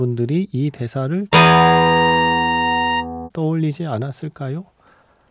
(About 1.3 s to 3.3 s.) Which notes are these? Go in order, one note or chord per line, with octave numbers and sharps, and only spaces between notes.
E2 B3 G#5 A#5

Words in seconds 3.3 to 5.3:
떠올리지 않았을까요?